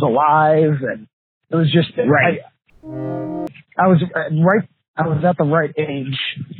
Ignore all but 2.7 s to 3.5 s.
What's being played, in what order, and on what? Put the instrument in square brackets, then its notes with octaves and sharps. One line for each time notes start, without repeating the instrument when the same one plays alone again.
[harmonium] C3 [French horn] D#4
[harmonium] F3
F3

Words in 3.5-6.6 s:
I, I was uh, right. I was at the right age